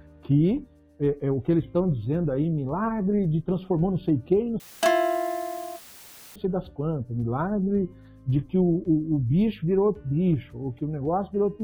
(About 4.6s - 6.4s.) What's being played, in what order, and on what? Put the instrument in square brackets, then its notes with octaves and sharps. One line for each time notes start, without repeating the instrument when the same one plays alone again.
[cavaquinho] E4 F4